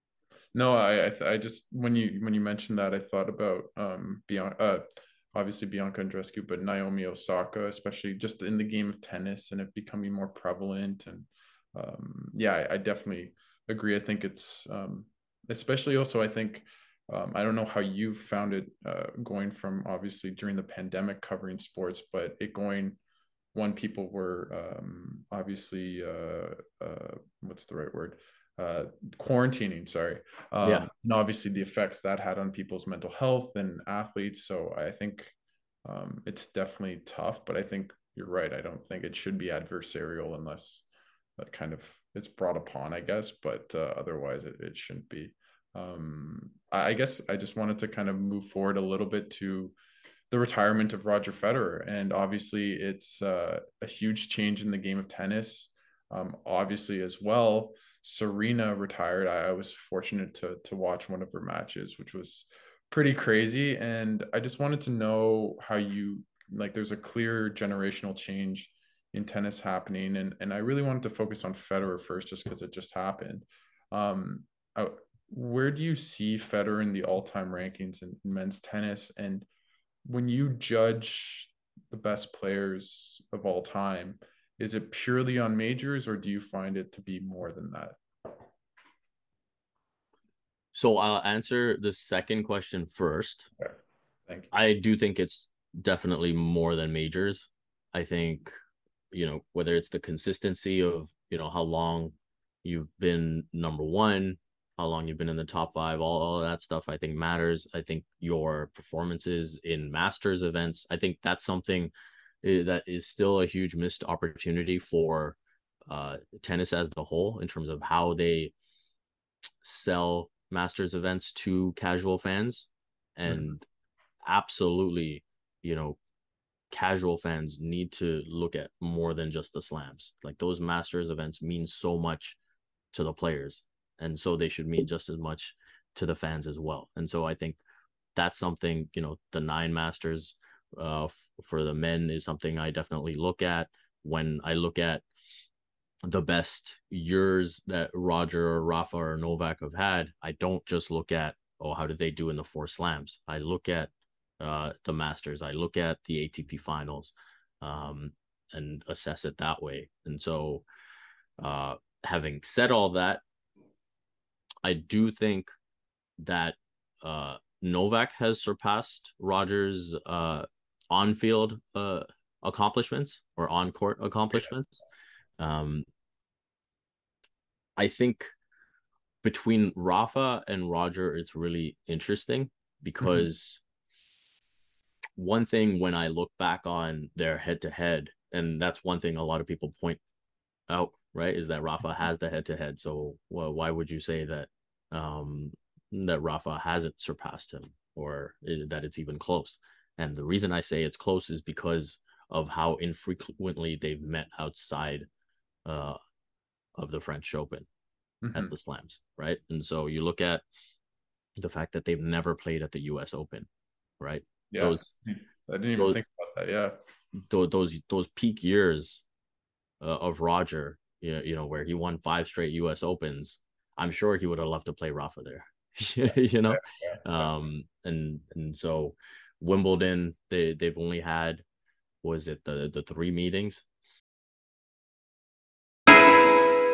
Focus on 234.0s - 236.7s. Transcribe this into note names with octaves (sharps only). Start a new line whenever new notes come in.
E4 G#4 A#4 B4